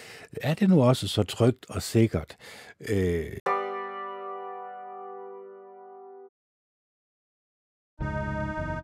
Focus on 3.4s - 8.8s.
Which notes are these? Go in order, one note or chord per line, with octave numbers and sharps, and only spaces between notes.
G3 B3 D5
F1 C#2 G#2 D#4
F#1 E2